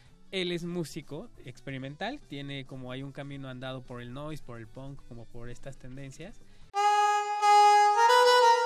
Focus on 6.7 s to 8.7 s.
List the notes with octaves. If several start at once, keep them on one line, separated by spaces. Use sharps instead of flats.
G#4
G#4
A#4
B4
B4
A#4